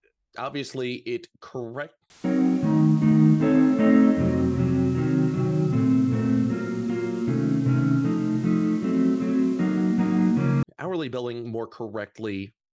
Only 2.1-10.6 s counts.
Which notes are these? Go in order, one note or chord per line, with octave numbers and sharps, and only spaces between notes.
F#3 C4 D#4 A#4 C#5
D#3 A3 D#4
D#3 A3 D#4
A3 C4 D#4 A4 C#5
A3 C4 D#4 A4 C#5
F2 C3 F#3
F2 C3 F#3
C3 D#3 F#3
C3 D#3 F#3
A#2 A3 C4
A#2 A3 C4
F#3 A#3 F4
F#3 A#3 F4
C3 D#3 A3 C#4
C3 D#3 A3 C#4
F3 A3 D#4
F3 A3 D#4
F#3 A3 C4
F#3 A3 C4
F#3 A#3 D#4
F#3 A#3 D#4
C#3 F3 A#3 C#4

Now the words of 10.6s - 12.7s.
hourly billing more correctly